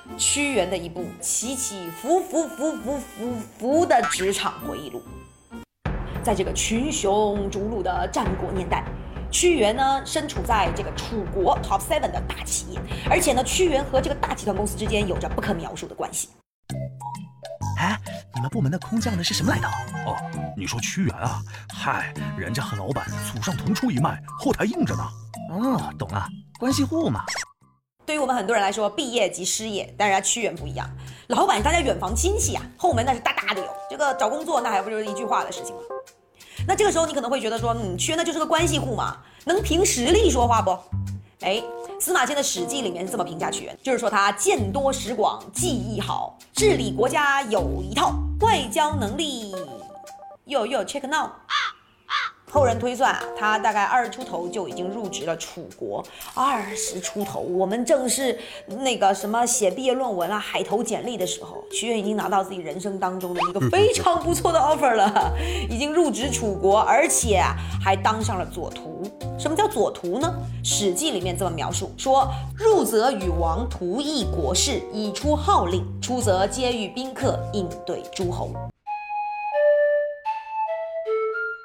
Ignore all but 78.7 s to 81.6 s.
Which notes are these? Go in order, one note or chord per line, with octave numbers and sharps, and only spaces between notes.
G#5
D5
A5
E5
A4
F6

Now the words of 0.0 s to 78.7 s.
屈原的一部起起伏伏伏伏伏伏的职场回忆录。在这个群雄逐鹿的战国年代，屈原呢身处在这个楚国 top seven 的大企业，而且呢，屈原和这个大集团公司之间有着不可描述的关系。哎，你们部门的空降的是什么来头？哦，你说屈原啊？嗨，人家和老板祖上同出一脉，后台硬着呢。哦，懂了，关系户嘛。对于我们很多人来说，毕业即失业，但是屈原不一样，老板大家远房亲戚啊，后门那是大大的有。这个找工作那还不就是一句话的事情吗？那这个时候你可能会觉得说，嗯，屈原那就是个关系户嘛，能凭实力说话不？哎，司马迁的《史记》里面是这么评价屈原，就是说他见多识广，技艺好，治理国家有一套，外交能力 哟哟 check now。后人推算啊，他大概二十出头就已经入职了楚国。二十出头，我们正是 那个什么写毕业论文啊、海投简历的时候，屈原已经拿到自己人生当中的一个非常不错的 offer 了，已经入职楚国，而且还当上了左徒。什么叫左徒呢？《史记》里面这么描述说：入则与王图议国事，以出号令；出则接遇宾客，应对诸侯。